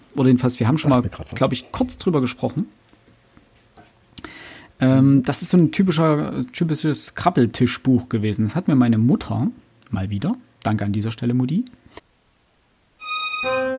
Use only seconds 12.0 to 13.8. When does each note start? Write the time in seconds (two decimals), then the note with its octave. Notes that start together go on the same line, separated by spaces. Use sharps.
13.02 D#6
13.43 C4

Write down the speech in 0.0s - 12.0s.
Oder jedenfalls, wir haben schon mal, glaube ich, kurz drüber gesprochen. Ähm, das ist so ein typischer, typisches Krabbeltischbuch gewesen. Das hat mir meine Mutter mal wieder, danke an dieser Stelle, Mutti,